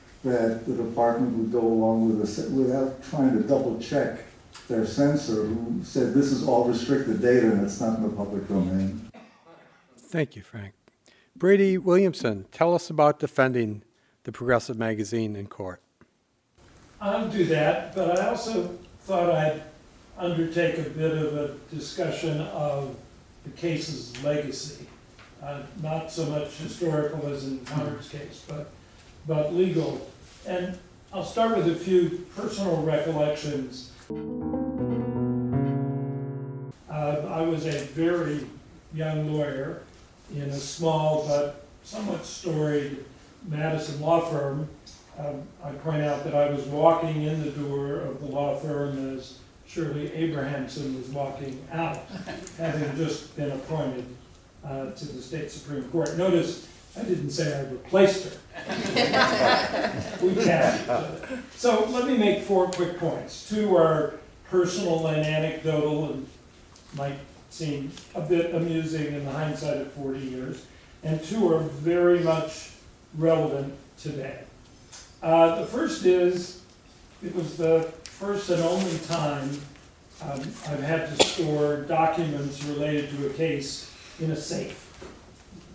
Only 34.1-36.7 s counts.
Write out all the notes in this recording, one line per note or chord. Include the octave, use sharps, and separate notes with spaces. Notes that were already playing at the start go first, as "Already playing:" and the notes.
Already playing: D#2 D#3 A3
B3
D#2
C4
B2 B3
A#3
B3
B2
C#3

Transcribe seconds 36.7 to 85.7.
Uh, I was a very young lawyer in a small but somewhat storied Madison law firm um, I point out that I was walking in the door of the law firm as Shirley Abrahamson was walking out, having just been appointed uh, to the state Supreme Court. Notice I didn't say I replaced her. we can. So let me make four quick points. Two are personal and anecdotal and might seem a bit amusing in the hindsight of 40 years, and two are very much relevant today. Uh, the first is It was the first and only time um, I've had to store documents related to a case in a safe.